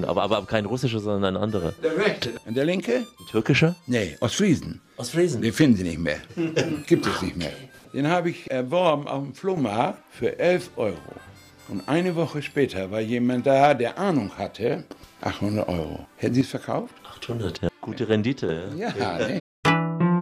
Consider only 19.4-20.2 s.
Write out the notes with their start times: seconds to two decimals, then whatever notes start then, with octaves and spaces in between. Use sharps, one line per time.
19.65 E3 D4 B4
20.00 F3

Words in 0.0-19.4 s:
Aber, aber kein russischer, sondern ein anderer. Der rechte. Und der linke? Ein türkischer? Nee, aus Friesen. Aus Friesen? Den finden Sie nicht mehr. Gibt es nicht mehr. Den habe ich erworben auf dem Flohmarkt für 11 Euro. Und eine Woche später war jemand da, der Ahnung hatte, 800 Euro. Hätten Sie es verkauft? 800, ja. Gute Rendite. Ja, nee.